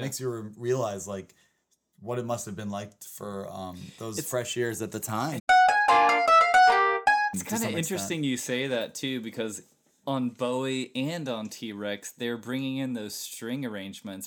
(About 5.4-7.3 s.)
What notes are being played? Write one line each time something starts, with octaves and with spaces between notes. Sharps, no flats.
F#5
G#5
A#3 D4 F4 G#5
F5
E5
F5
F#5
A#3 D#4 G4
G#5